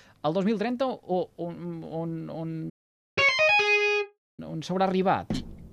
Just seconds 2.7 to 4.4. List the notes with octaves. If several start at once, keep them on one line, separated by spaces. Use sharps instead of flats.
C#5
C6
D#5
G#5
G#4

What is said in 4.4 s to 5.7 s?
on s'haurà arribat?